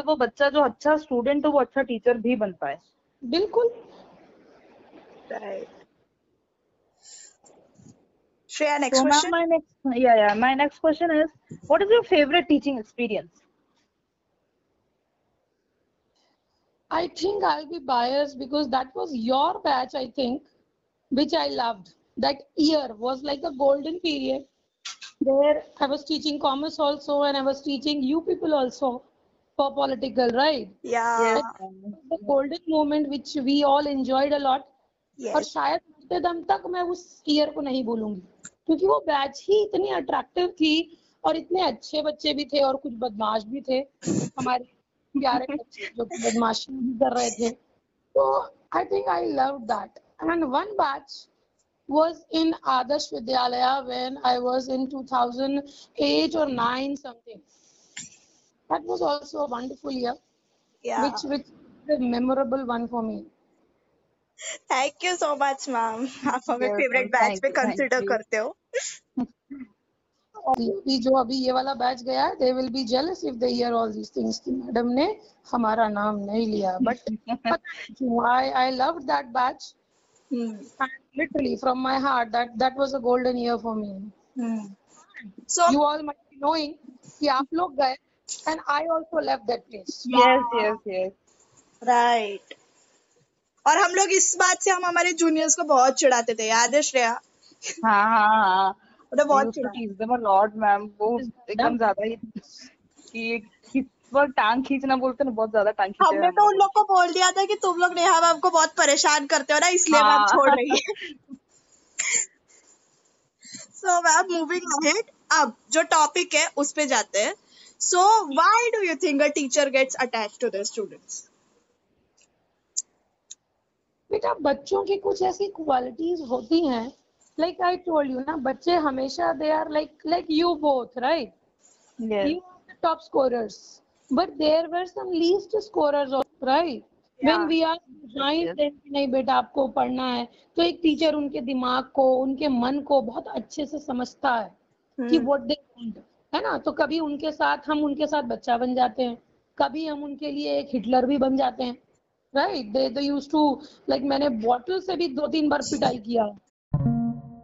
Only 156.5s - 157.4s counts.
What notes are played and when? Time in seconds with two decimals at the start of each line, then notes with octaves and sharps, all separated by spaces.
156.74 D3
156.80 C#3
156.86 A#3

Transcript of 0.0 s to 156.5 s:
वो बच्चा जो अच्छा स्टूडेंट हो वो अच्छा टीचर भी बन पाए बिल्कुल right Shreya So next ma'am, my next yeah yeah my next question is what is your favorite teaching experience? I think I'll be biased because that was your batch, I think, which I loved. That year was like a golden period where I was teaching commerce also and I was teaching you people also for political, right? Yes. The golden moment which we all enjoyed a lot. और yes शायद मरते दम तक मैं उस year को नहीं भूलूँगी क्योंकि वो बैच ही इतनी अट्रैक्टिव थी और इतने अच्छे बच्चे भी थे और कुछ बदमाश भी थे हमारे ग्यारह बच्चे जो बदमाशी भी कर रहे थे तो I think I love that And one batch was in Adarsh Vidyalaya when I was in 2008 or 9 something. That was also a wonderful year, या which which is a memorable one for me. Thank you so much ma'am आप हमें Yes, favourite ma'am. Batch Thank पे you, thank consider you. करते हो और अभी जो अभी ये वाला बैच गया है they will be jealous if they hear all these things कि मैडम ने हमारा नाम नहीं लिया but I I love that batch hmm literally from my heart that that was a golden year for me hmm so you all might be knowing कि आप लोग गए and I also left that place Yes, yes, yes. Right और हम लोग इस बात से हम हमारे जूनियर्स को बहुत चिढ़ाते थे याद है श्रेया? हाँ हाँ हाँ उन्हें We बहुत used to चिढ़ा tease them a lot, ma'am. वो एकदम ज़्यादा ही कि कि वो टांग खींचना बोलते ना बहुत ज़्यादा टांग खींचे हमने तो उन लोग को बोल दिया था कि तुम लोग नेहा मैम को बहुत परेशान करते हो ना इसलिए मैम हाँ। छोड़ रही है। सो मैम मूविंग अहेड अब जो टॉपिक है उस पे जाते हैं। So why do you think a teacher gets attached to the students बेटा बच्चों की कुछ ऐसी क्वालिटीज होती हैं। लाइक आई टोल्ड यू ना बच्चे हमेशा they are like like you both right you are the top scorers but there were some least scorers also, right Yeah. when we are Yes. नहीं बेटा आपको पढ़ना है तो एक टीचर उनके दिमाग को उनके मन को बहुत अच्छे से समझता है कि। व्हाट दे वांट है ना तो कभी उनके साथ हम उनके साथ बच्चा बन जाते हैं कभी हम उनके लिए एक हिटलर भी बन जाते हैं right they they used to like मैंने बॉटल से भी दो तीन बार पिटाई किया